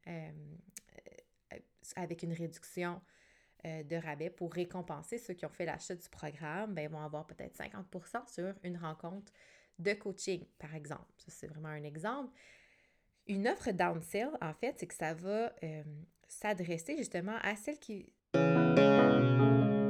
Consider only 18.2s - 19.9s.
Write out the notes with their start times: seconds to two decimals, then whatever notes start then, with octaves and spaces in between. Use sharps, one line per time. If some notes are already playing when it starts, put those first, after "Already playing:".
18.34 C#3 E3
18.55 B3 E4 B4
18.77 C#3 G#3
18.97 B3 E4 B4 D#5
19.18 B2
19.39 A3 C#4 G#4
19.61 G#3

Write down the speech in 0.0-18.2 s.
euh, euh, avec une réduction de rabais pour récompenser ceux qui ont fait l'achat du programme. Ben, vont avoir peut-être 50% sur une rencontre de coaching, par exemple. Ça, c'est vraiment un exemple. Une offre downsell, en fait, c'est que ça va euh, s'adresser justement à celles qui,